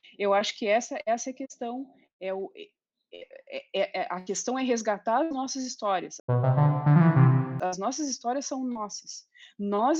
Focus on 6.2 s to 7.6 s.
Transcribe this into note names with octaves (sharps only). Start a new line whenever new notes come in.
B2
C3
D3
D3
F3
E3
C3